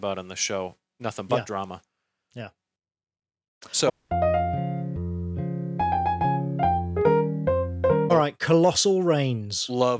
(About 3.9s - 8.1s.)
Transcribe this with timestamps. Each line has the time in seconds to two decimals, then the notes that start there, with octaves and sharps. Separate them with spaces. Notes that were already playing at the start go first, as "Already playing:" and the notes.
4.11 F2 F5
4.22 D#5
4.34 F5
4.53 C#3 F3
4.96 F2
5.37 C#3 F3
5.79 F2 G#5
5.92 G5
6.06 G#5
6.21 C#3 F3 G#5
6.59 F5
6.63 F2 G5
6.96 G#4
7.05 D#3 G3 C#4 A#4
7.47 F2 C5
7.84 C5
7.90 D#3 G3 C#4 A#4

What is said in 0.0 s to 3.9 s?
about on the show, nothing but Yeah. drama. Yeah. So,